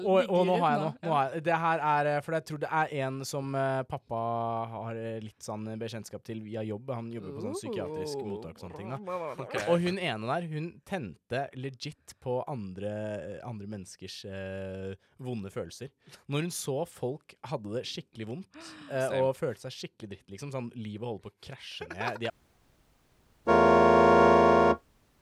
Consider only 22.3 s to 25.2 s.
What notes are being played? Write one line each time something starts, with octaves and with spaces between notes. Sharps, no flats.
E2 A3 F4 A#4 C#5